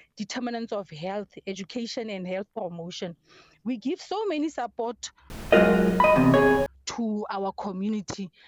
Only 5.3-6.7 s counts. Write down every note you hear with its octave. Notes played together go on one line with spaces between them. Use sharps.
F#3 G#3 F4 F#4 A#4 D#5
D#5 B5
E2 C3
G#4 C#5